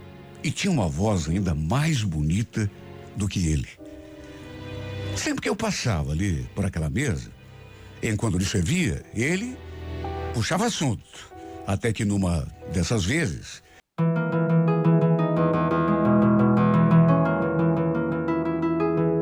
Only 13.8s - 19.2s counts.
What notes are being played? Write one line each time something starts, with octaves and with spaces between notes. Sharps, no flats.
E3
A#3
E3
E3
G#4
E3
E3
D#4
E2
E2
E2
G#3
B2
B2
B2
E2
E3
E3
C#4
A#3
E3
E3
E3
A#3
E3
E4
E4
E4
G#4
E3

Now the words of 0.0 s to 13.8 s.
e tinha uma voz ainda mais bonita do que ele. Sempre que eu passava ali por aquela mesa, enquanto lhe servia, ele puxava assunto. Até que numa dessas vezes,